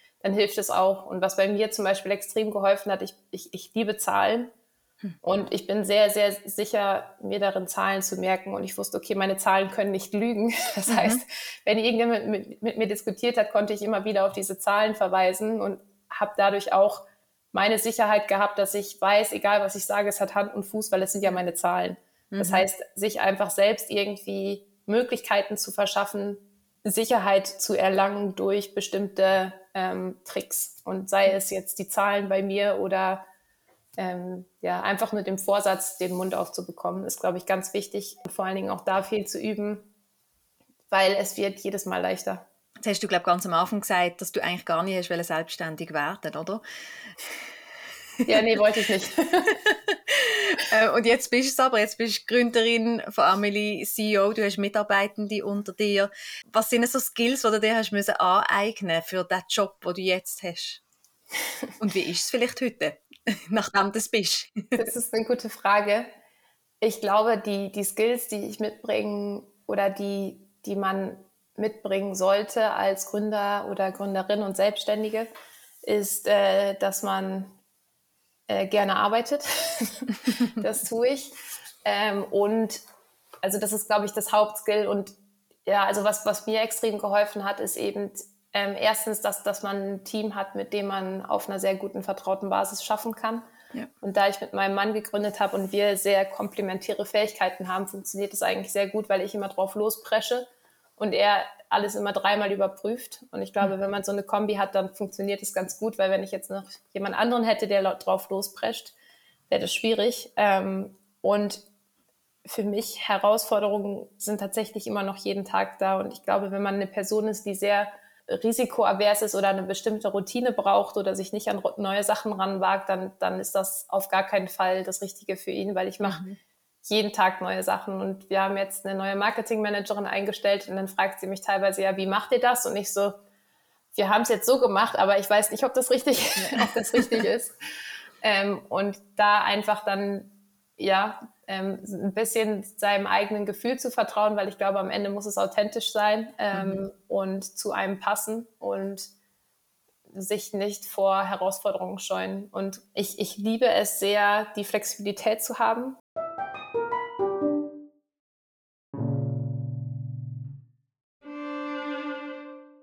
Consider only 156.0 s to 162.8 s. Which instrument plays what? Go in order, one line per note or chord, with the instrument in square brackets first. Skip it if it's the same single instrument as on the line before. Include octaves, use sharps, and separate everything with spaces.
[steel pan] E5
G5
D#6
A#4
B5
G4
D4
[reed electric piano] A#2 C#3
[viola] D4 C5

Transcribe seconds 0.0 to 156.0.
dann hilft es auch. Und was bei mir zum Beispiel extrem geholfen hat, ich, ich, ich liebe Zahlen und ich bin sehr, sehr sicher, mir darin Zahlen zu merken. Und ich wusste, okay, meine Zahlen können nicht lügen. Das mhm. heißt, wenn irgendjemand mit, mit, mir diskutiert hat, konnte ich immer wieder auf diese Zahlen verweisen und habe dadurch auch meine Sicherheit gehabt, dass ich weiß, egal was ich sage, es hat Hand und Fuß, weil es sind ja meine Zahlen. Mhm. Das heißt, sich einfach selbst irgendwie Möglichkeiten zu verschaffen, Sicherheit zu erlangen durch bestimmte ähm, Tricks. Und sei es jetzt die Zahlen bei mir oder ähm, ja, einfach mit dem Vorsatz, den Mund aufzubekommen, ist, glaube ich, ganz wichtig. Und vor allen Dingen auch da viel zu üben, weil es wird jedes Mal leichter. Jetzt hast du, glaube ich, ganz am Anfang gesagt, dass du eigentlich gar nicht hast selbstständig werden, oder? Ja, nee, wollte ich nicht. Äh, und jetzt bist du es aber, jetzt bist du Gründerin von Amelie, CEO, du hast Mitarbeitende unter dir. Was sind so Skills, die du dir hast müssen aneignen für den Job, den du jetzt hast? Und wie ist es vielleicht heute? nachdem du es bist? das ist eine gute Frage. Ich glaube, die, die Skills, die ich mitbringe oder die, die man mitbringen sollte als Gründer oder Gründerin und Selbstständige, ist, äh, dass man äh, gerne arbeitet. das tue ich. Ähm, und also das ist, glaube ich, das Hauptskill. Und ja, also was, was mir extrem geholfen hat, ist eben ähm, erstens, dass, dass man ein Team hat, mit dem man auf einer sehr guten, vertrauten Basis schaffen kann. Ja. Und da ich mit meinem Mann gegründet habe und wir sehr komplementäre Fähigkeiten haben, funktioniert das eigentlich sehr gut, weil ich immer drauf lospresche und er alles immer dreimal überprüft. Und ich glaube, mhm. wenn man so eine Kombi hat, dann funktioniert es ganz gut, weil wenn ich jetzt noch jemand anderen hätte, der drauf losprescht, wäre das schwierig. Ähm, und für mich Herausforderungen sind tatsächlich immer noch jeden Tag da. Und ich glaube, wenn man eine Person ist, die sehr risikoavers ist oder eine bestimmte Routine braucht oder sich nicht an neue Sachen ranwagt, dann, dann ist das auf gar keinen Fall das Richtige für ihn, weil ich mache mhm. jeden Tag neue Sachen. Und wir haben jetzt eine neue Marketingmanagerin eingestellt und dann fragt sie mich teilweise, ja, wie macht ihr das? Und ich so, wir haben es jetzt so gemacht, aber ich weiß nicht, ob das richtig, ob das richtig ist. Ähm, und da einfach dann, ja, ähm, ein bisschen seinem eigenen Gefühl zu vertrauen, weil ich glaube, am Ende muss es authentisch sein ähm, mhm. und zu einem passen und sich nicht vor Herausforderungen scheuen. Und ich, ich liebe es sehr, die Flexibilität zu haben.